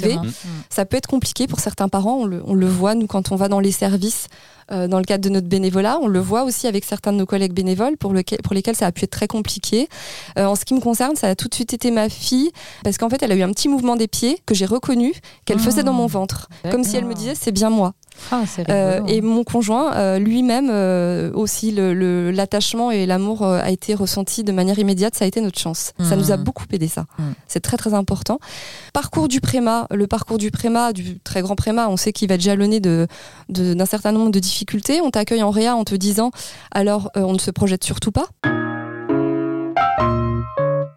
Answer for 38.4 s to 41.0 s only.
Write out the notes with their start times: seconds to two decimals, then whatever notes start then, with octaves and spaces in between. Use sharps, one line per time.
38.44 A#2 D#4 G#6
39.09 C#3 E4
39.77 F5 G5 E6
39.98 C#2 A#2 D#5 C6
40.57 D3 C#5